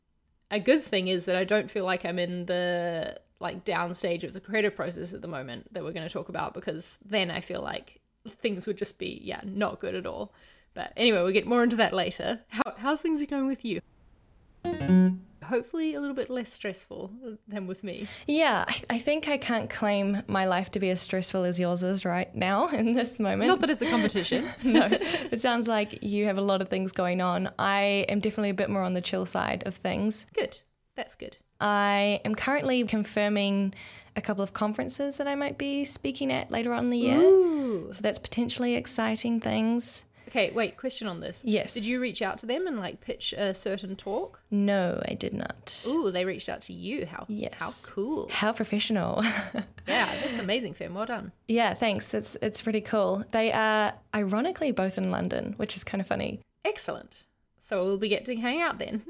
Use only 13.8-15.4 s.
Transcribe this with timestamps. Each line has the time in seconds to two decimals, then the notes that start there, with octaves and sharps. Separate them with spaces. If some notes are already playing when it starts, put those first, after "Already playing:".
14.65 F4
14.72 D#4
14.80 C#3
14.88 F#3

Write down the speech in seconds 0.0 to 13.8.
a good thing is that I don't feel like I'm in the like down stage of the creative process at the moment that we're going to talk about because then I feel like things would just be yeah not good at all but anyway, we'll get more into that later. How, how's things going with you?